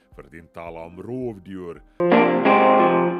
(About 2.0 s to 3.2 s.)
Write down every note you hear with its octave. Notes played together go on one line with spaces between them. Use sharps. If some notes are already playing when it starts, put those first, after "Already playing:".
Already playing: F3
C3 A#3 D4
C3 G#3 C4
F3